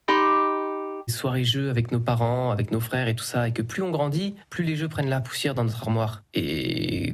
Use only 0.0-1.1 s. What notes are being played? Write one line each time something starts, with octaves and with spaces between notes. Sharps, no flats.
D#4 G4 B5 C6